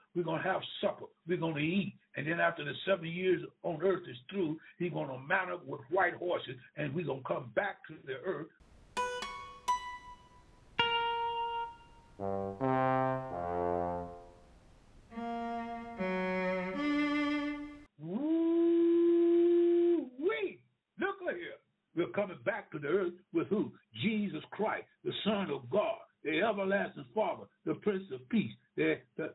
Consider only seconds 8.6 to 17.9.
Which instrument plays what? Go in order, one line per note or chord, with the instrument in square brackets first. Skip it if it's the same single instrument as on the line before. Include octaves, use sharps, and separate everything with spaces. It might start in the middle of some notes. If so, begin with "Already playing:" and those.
[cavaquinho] B4
C#6
B5
[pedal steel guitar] A#4
[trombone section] G2
C3
F2
[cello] A#3
F#3
D4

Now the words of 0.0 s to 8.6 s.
We're going to have supper. We're going to eat. And then after the seven years on earth is through, he's going to mount up with white horses, and we're going to come back to the earth.